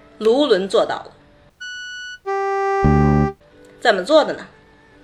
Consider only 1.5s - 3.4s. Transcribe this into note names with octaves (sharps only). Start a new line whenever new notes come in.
F#6
G4
D2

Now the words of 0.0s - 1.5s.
卢纶做到了，